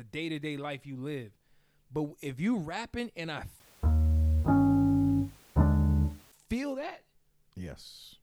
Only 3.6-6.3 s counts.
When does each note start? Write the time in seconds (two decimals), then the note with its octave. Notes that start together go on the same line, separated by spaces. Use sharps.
3.83 D#2
4.44 G1 D#3 C#4
5.56 D#2 D3 G#3 D4